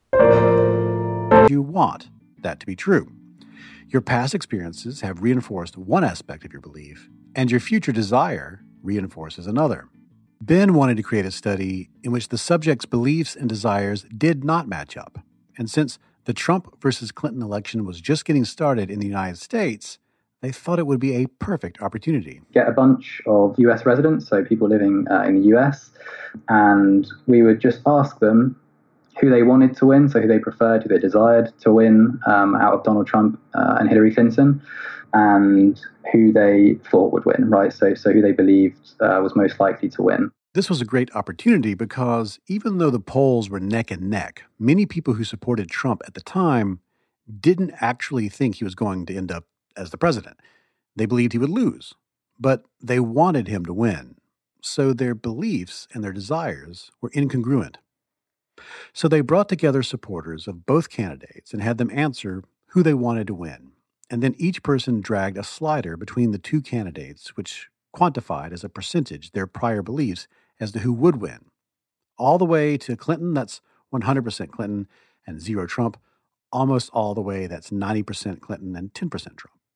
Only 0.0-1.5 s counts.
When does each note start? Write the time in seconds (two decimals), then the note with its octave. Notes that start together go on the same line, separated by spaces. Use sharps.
0.13 C5
0.19 A2 F3 A3 A#4 D5
1.31 A2 A4 C5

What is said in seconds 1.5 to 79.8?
you want that to be true. Your past experiences have reinforced one aspect of your belief, and your future desire reinforces another. Ben wanted to create a study in which the subject's beliefs and desires did not match up. And since the Trump versus Clinton election was just getting started in the United States, they thought it would be a perfect opportunity. Get a bunch of US residents, so people living uh, in the US, and we would just ask them who they wanted to win, so who they preferred, who they desired to win um, out of Donald Trump uh, and Hillary Clinton, and who they thought would win, right? So, so who they believed uh, was most likely to win. This was a great opportunity because even though the polls were neck and neck, many people who supported Trump at the time didn't actually think he was going to end up as the president. They believed he would lose, but they wanted him to win. So their beliefs and their desires were incongruent. So they brought together supporters of both candidates and had them answer who they wanted to win. And then each person dragged a slider between the two candidates, which quantified as a percentage their prior beliefs as to who would win. All the way to Clinton, that's 100% Clinton, and zero Trump, almost all the way, that's 90% Clinton and 10% Trump.